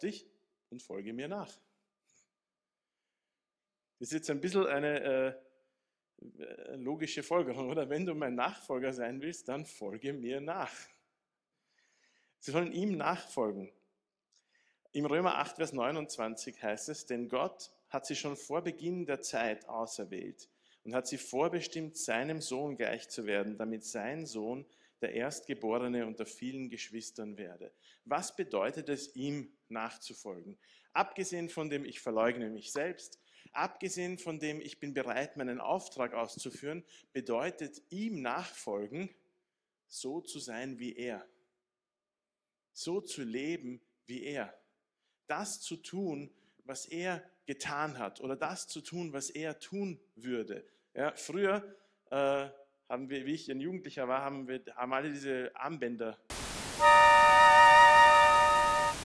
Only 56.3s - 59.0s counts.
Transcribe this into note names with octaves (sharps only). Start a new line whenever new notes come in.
D5 F#5 A#5 D#6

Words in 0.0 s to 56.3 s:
dich und folge mir nach. Das ist jetzt ein bisschen eine äh, äh, logische Folgerung, oder? Wenn du mein Nachfolger sein willst, dann folge mir nach. Sie sollen ihm nachfolgen. Im Römer 8, Vers 29 heißt es, denn Gott hat sie schon vor Beginn der Zeit auserwählt und hat sie vorbestimmt, seinem Sohn gleich zu werden, damit sein Sohn der Erstgeborene unter vielen Geschwistern werde. Was bedeutet es, ihm nachzufolgen? Abgesehen von dem, ich verleugne mich selbst, abgesehen von dem, ich bin bereit, meinen Auftrag auszuführen, bedeutet ihm nachfolgen, so zu sein wie er. So zu leben wie er. Das zu tun, was er getan hat oder das zu tun, was er tun würde. Ja, früher äh, haben wir, wie ich ein Jugendlicher war, haben wir haben alle diese Armbänder